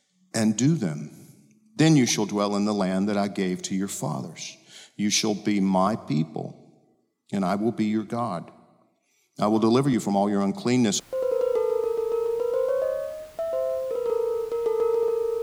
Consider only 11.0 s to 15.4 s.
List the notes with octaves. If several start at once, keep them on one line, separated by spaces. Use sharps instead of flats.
C5
B4
A#4
B4
A4
A#4
A#4
A4
A#4
A#4
B4
C5
C#5
D#5
E5
C5
A#4
B4
A#4
A4
A#4
A4
A#4
A#4
A4
A#4